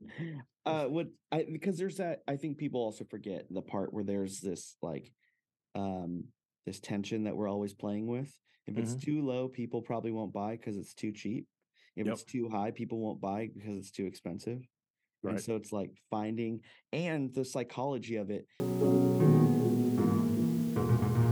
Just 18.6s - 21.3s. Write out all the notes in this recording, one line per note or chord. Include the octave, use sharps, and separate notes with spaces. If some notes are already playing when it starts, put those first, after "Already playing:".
Already playing: B2 F#3 C#4 G#4
B2 F#3 C#4 G#4
A#2 D#3 G#3 B3 F#4
A#2 G#3 B3 F#4
G#2 E3 A#3 E4
E3 A#3 E4
E2 G#2 B2 G#3
A#2
G#2
A#2